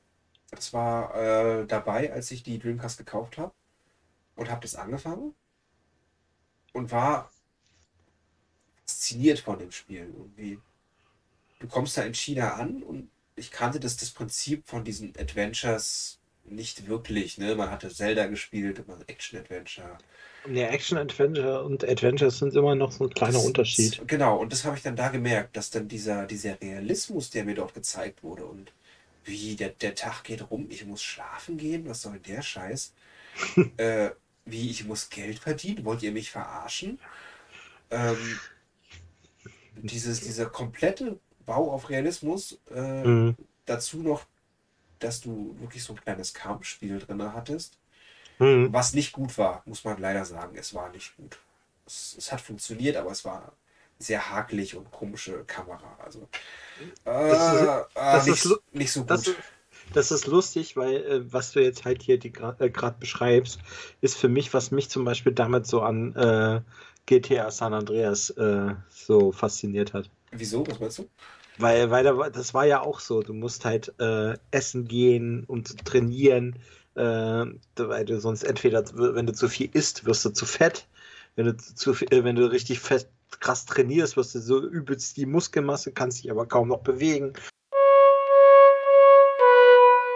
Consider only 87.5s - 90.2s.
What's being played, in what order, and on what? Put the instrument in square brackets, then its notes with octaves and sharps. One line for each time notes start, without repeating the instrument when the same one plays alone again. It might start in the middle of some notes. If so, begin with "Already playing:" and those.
[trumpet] C#5
C#5
C#5
B4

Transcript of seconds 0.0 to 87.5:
Das war äh, dabei, als ich die Dreamcast gekauft habe. Und habe das angefangen. Und war fasziniert von dem Spiel. Irgendwie. Du kommst da in China an und ich kannte das, das Prinzip von diesen Adventures nicht wirklich, ne? Man hatte Zelda gespielt, immer Action-Adventure. Ja, Action-Adventure und Adventure sind immer noch so ein kleiner Das- Unterschied. Genau, und das habe ich dann da gemerkt, dass dann dieser, dieser Realismus, der mir dort gezeigt wurde und wie der, der Tag geht rum, ich muss schlafen gehen, was soll der Scheiß? äh, wie ich muss Geld verdienen, wollt ihr mich verarschen? Ähm, dieses, dieser komplette Bau auf Realismus, äh, Mhm. dazu noch, dass du wirklich so ein kleines Kampfspiel drin hattest, Mhm. was nicht gut war, muss man leider sagen. Es war nicht gut. Es, es hat funktioniert, aber es war sehr hakelig und komische Kamera. Also äh, Das ist- äh, das nicht, ist nicht so gut. Das ist, das ist lustig, weil äh, was du jetzt halt hier gerade äh, beschreibst, ist für mich, was mich zum Beispiel damit so an äh, GTA San Andreas äh, so fasziniert hat. Wieso? Was meinst du? Weil, weil das war ja auch so, du musst halt äh, essen gehen und trainieren, äh, weil du sonst entweder, wenn du zu viel isst, wirst du zu fett. Wenn du zu viel, äh, wenn du richtig fett krass trainierst, wirst du so übelst die Muskelmasse, kannst dich aber kaum noch bewegen.